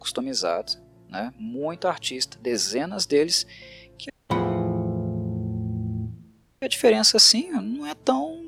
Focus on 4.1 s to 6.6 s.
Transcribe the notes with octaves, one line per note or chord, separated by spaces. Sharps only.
E2 A2 E3 F3 F#5 B5